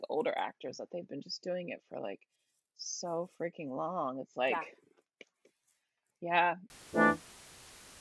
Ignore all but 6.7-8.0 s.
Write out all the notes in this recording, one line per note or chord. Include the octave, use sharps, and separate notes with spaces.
F2 E3 A3 D4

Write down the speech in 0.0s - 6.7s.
older actors that they've been just doing it for like so freaking long. It's like yeah,